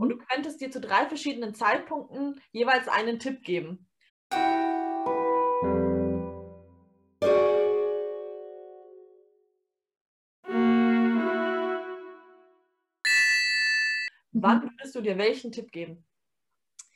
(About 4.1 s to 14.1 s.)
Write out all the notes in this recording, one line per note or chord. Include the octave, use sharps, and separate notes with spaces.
E4 F#4 G4 F#5 G5
B4
F2 G3
F#4 G#4 A#4 C5 D5
A#3 F#4
E4 F#4
A6 B6 E7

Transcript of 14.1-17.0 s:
Mhm. Wann würdest du dir welchen Tipp geben?